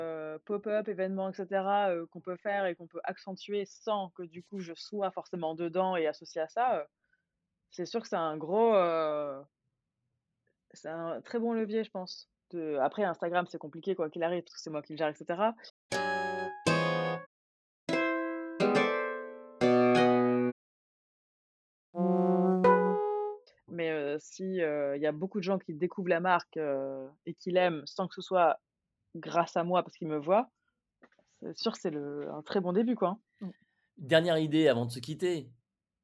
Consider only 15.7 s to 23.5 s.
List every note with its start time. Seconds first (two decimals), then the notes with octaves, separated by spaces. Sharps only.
15.92 G2 F#3 G#5
16.67 E3 F3 G#3 B3 C5 C#5
17.89 E4 C5
18.60 G3 G#3 B3
18.75 A4 C5 D5 E5
19.61 B2 D5
19.95 B4 D#5 F#5 G#5
21.96 F3 F#3
22.64 G#4 B4